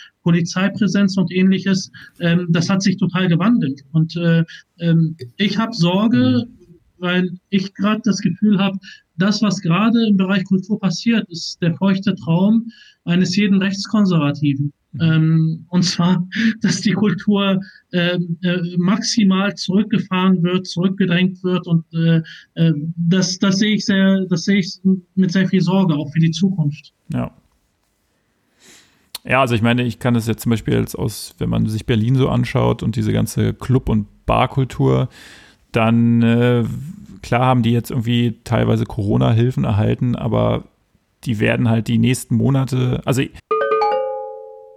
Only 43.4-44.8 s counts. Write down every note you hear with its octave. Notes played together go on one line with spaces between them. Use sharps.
A4
C#5
A4
G#5
C5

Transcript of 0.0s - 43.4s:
Polizeipräsenz und ähnliches. Ähm, das hat sich total gewandelt. Und äh, ähm, ich habe Sorge, mhm. weil ich gerade das Gefühl habe, das, was gerade im Bereich Kultur passiert, ist der feuchte Traum eines jeden Rechtskonservativen. Mhm. Ähm, und zwar, dass die Kultur äh, äh, maximal zurückgefahren wird, zurückgedrängt wird und äh, äh, das, das sehe ich sehr, das sehe ich mit sehr viel Sorge auch für die Zukunft. Ja. Ja, also ich meine, ich kann das jetzt zum Beispiel jetzt aus, wenn man sich Berlin so anschaut und diese ganze Club- und Barkultur, dann äh, klar haben die jetzt irgendwie teilweise Corona-Hilfen erhalten, aber die werden halt die nächsten Monate, also